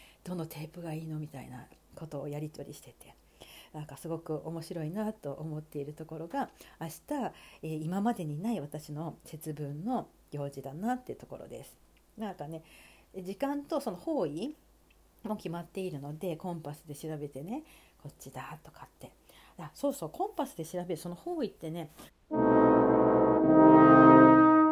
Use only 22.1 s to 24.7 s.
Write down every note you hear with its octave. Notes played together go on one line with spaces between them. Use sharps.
C2 B2 A3 C4 D#4
D#4
C2 C3 D#3 A3 C4 D#4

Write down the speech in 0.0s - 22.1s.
どのテープがいいのみたいなことをやり取りしてて。なんかすごく面白いなと思っているところが明日、え、今までにない私の節分の行事だなっていうところです。なんかね時間とその方位も決まっているのでコンパスで調べてねこっちだとかってあそうそうコンパスで調べるその方位ってね